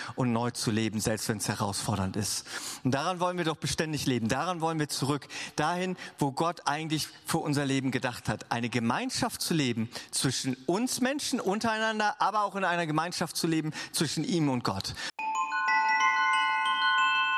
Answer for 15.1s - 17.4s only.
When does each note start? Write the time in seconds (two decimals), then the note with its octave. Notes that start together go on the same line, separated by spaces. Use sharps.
15.19 A5 D#7
15.35 C6 D#7
15.52 F#6
15.68 A5 B6
15.85 A5 B6
16.00 C6 C7
16.16 F#6
16.33 A5 F#7
16.50 A5
16.66 C6 G7
16.82 F#6
16.98 C6 E7
17.15 C6